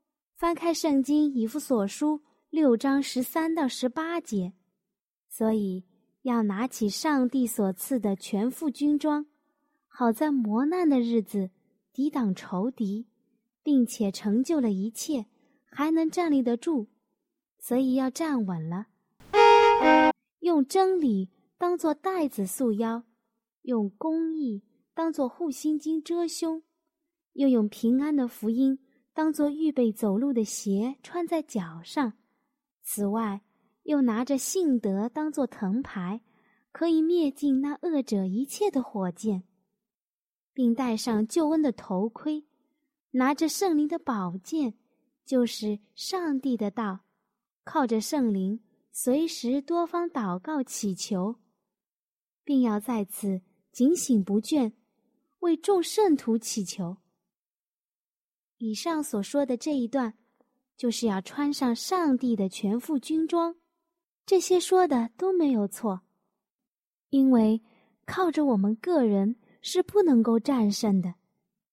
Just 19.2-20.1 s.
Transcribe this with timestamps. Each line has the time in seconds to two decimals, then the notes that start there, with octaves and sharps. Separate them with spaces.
19.34 G#4 A#4
19.80 C4 D#4